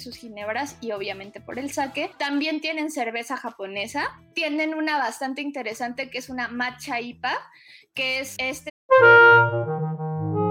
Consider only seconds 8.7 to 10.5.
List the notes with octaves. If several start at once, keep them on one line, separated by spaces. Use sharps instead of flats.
C5
A#2 A#4
A#2
A#2
A#2
D#3
D#3
D#3
G#2
F3 G#4